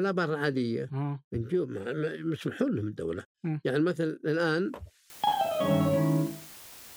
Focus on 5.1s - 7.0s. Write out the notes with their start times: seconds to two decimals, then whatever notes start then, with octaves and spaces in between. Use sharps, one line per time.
5.24 G#5
5.32 G5
5.41 E5
5.51 D#5
5.60 G2 D#3 G#3 C#4 C#5
5.71 E5
5.81 C#5
5.91 D#3 G#3 C#4 E4